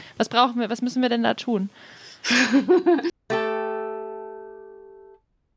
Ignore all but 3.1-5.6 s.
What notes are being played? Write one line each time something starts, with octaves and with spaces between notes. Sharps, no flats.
A3 G4 A4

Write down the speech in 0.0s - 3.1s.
Was brauchen wir, was müssen wir denn da tun?